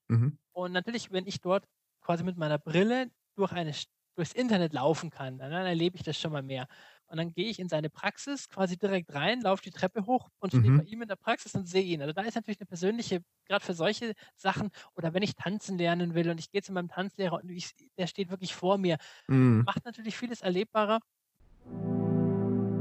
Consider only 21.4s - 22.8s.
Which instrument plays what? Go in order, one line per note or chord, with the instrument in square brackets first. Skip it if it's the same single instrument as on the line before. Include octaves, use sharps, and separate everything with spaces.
[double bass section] A2 E3 G3 B3